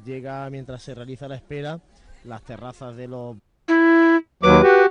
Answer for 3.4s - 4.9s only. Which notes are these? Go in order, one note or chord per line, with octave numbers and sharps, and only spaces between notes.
E4
D#2 F#3 B4 D6
F#4 G4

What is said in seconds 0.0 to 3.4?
llega, mientras se realiza la espera, las terrazas de los